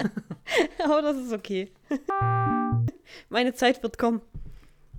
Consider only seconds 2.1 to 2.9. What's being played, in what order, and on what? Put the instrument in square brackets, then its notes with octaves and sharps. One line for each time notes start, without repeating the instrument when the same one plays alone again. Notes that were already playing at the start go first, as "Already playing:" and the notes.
Already playing: [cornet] G4
[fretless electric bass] A#2
A#3 D4
A#2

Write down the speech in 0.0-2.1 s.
Aber das ist okay.